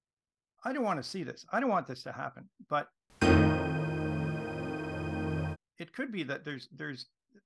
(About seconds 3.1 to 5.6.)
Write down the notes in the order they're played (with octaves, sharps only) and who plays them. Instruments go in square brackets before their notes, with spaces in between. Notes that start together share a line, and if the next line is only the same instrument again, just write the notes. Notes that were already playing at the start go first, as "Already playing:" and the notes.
[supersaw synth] F2 A2 D#3 G6 D#7